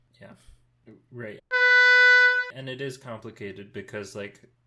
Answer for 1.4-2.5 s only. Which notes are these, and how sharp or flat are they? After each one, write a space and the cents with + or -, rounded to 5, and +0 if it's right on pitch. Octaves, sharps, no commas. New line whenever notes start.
B4 +10